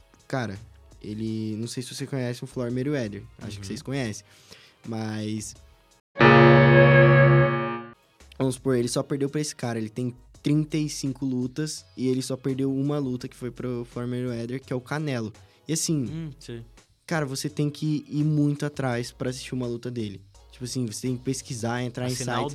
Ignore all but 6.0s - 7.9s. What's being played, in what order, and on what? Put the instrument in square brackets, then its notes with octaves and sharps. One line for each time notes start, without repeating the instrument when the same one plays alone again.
[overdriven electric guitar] C#2 [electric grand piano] A#2 G#4 [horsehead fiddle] C#5